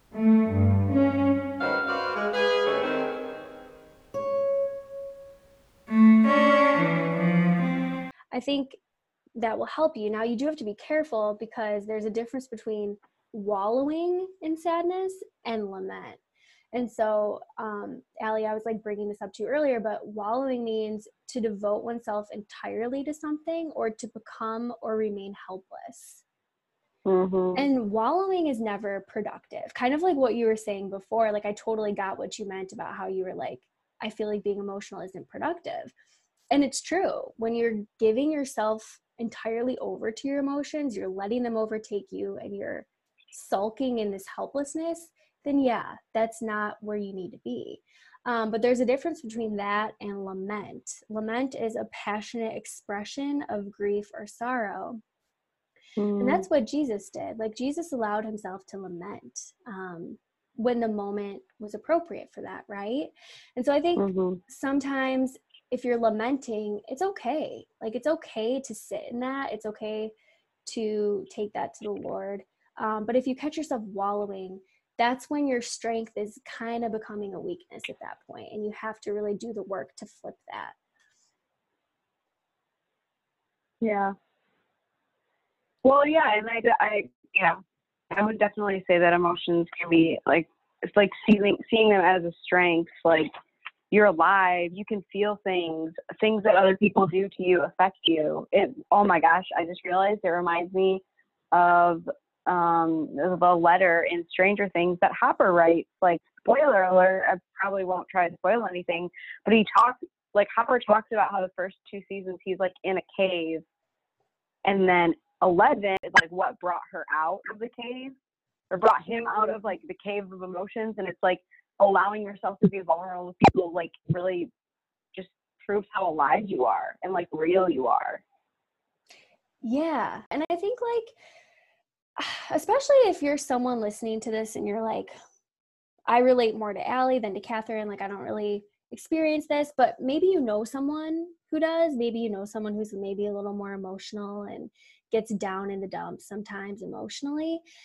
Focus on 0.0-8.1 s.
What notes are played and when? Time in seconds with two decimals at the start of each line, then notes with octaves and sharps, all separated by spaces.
0.14 A3
0.51 G2
0.92 C#4
1.61 G#2 D#3 F#4 B4 C5 F5
1.87 F#4 B4 C5 D5 F5
2.15 G#3
2.33 G#4 B4
2.66 G2 D#3 A3 C#4 C#5
2.82 D#3 C4
4.14 C#5
5.90 A3
6.25 C#4 D4
6.77 E3
7.14 F3
7.62 C4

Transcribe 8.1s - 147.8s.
I think that will help you. Now, you do have to be careful because there's a difference between wallowing in sadness and lament. And so, um, Allie, I was like bringing this up to you earlier, but wallowing means to devote oneself entirely to something or to become or remain helpless. Mm-hmm. And wallowing is never productive. Kind of like what you were saying before. Like, I totally got what you meant about how you were like, I feel like being emotional isn't productive. And it's true. When you're giving yourself entirely over to your emotions, you're letting them overtake you, and you're sulking in this helplessness, then yeah, that's not where you need to be. Um, but there's a difference between that and lament. Lament is a passionate expression of grief or sorrow. Mm. And that's what Jesus did. Like Jesus allowed himself to lament um, when the moment was appropriate for that, right? And so I think mm-hmm. sometimes if you're lamenting, it's okay. Like it's okay to sit in that. It's okay to take that to the Lord. Um, but if you catch yourself wallowing, that's when your strength is kind of becoming a weakness at that point, and you have to really do the work to flip that. Yeah. Well, yeah, and I, I, yeah, I would definitely say that emotions can be like it's like seeing seeing them as a strength like you're alive you can feel things things that other people do to you affect you. It oh my gosh i just realized it reminds me of um the letter in stranger things that hopper writes like spoiler alert i probably won't try to spoil anything but he talks like hopper talks about how the first two seasons he's like in a cave and then 11 is like what brought her out of the cave or brought him out of like the cave of emotions and it's like allowing yourself to be vulnerable with people like really just proves how alive you are and like real you are. Yeah and i think like especially if you're someone listening to this and you're like i relate more to Allie than to Catherine like i don't really experience this but maybe you know someone who does maybe you know someone who's maybe a little more emotional and gets down in the dumps sometimes emotionally